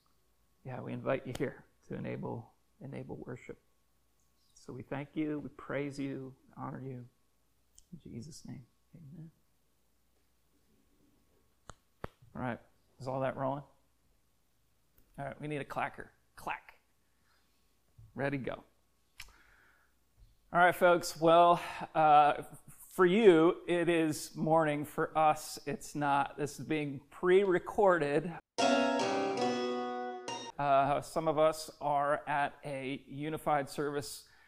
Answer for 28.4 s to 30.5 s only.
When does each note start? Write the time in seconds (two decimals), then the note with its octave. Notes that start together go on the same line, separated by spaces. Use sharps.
28.58 B3 C#4 E5 F5 A#5
28.99 G#2 C#3 G3
29.37 B3 F#4
30.28 A#5